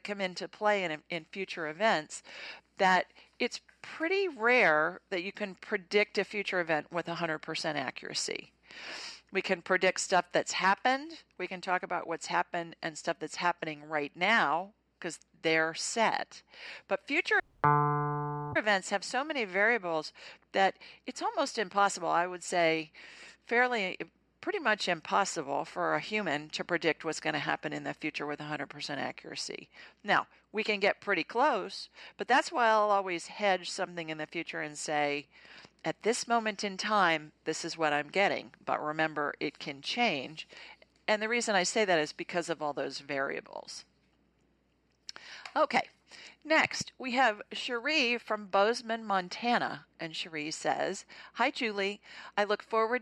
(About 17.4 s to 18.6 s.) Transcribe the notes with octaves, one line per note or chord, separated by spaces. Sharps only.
D3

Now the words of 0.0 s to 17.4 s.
come into play in in future events that it's pretty rare that you can predict a future event with 100% accuracy. We can predict stuff that's happened. We can talk about what's happened and stuff that's happening right now because they're set. But future